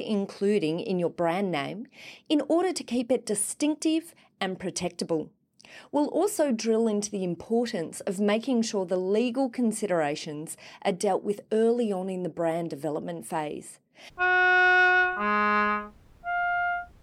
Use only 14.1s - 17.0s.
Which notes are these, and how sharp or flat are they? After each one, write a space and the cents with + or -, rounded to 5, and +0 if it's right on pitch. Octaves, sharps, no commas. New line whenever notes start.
F#4 -25
G#3 +10
F5 +15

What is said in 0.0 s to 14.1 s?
including in your brand name in order to keep it distinctive and protectable. We'll also drill into the importance of making sure the legal considerations are dealt with early on in the brand development phase.